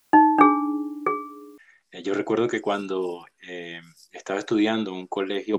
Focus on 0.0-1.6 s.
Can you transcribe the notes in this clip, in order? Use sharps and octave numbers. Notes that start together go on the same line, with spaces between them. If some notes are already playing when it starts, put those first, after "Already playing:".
D#4
D4 G#4
G#4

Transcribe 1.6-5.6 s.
Eh, yo recuerdo que cuando eh, estaba estudiando en un colegio